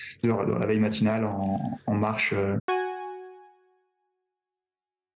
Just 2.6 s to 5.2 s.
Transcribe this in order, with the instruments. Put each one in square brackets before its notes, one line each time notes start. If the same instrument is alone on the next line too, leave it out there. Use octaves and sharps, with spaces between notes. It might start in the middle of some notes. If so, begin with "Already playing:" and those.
[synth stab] F#4 G#5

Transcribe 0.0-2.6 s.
de, de réveil matinal en, en marche,